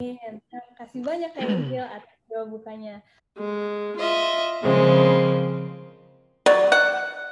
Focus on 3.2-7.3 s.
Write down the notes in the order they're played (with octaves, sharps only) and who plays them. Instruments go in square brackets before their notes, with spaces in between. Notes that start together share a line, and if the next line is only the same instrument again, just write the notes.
[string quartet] G#3
F4 D#5 E5
C#3 F3 G#3 A#3 C4
[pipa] F#3 [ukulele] D5
[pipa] F#5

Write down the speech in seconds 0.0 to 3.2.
Amin. Terima kasih banyak ya Angel atas doa bukanya.